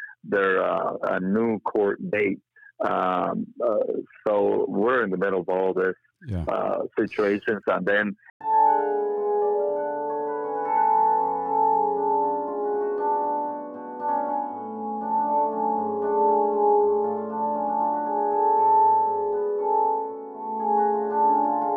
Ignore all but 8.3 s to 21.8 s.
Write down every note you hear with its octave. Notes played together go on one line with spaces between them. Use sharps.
D3 A5
G#5
G#3 F#5
F5
B3
G#3
D3 D5
F5
D3
F#5
D3
C#5
B3
B4
C#4 C#5
B4
C#4 A4
B4
F#3
F#2
C#4 A4
F#3 G#4
C#4 D4
F#3 F4
G#3 F4
F#4
B2
F#4
B2 D4
B2
B2
B2
B2 D4
C#4
B3 C#4
A2
C#4
F3 D4
D4
A3
D4
F#3 C#4
G#2
A3 D4
C#4
G#3
A2
A2 F4
F4
F3 D4
F#3 C#4
D4
F#3 F4
F#4
B2 G#4
B2 A4
G#2 A4
G#2
G#2
B3
C#4 A4
B2
B2
A3
C#4 G#4
F#4
D3
F4
D3 D4
C#4
D3
F4
G#3 F4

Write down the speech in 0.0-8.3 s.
their uh, a new court date. Um, uh, so we're in the middle of all this yeah. uh, situations, and then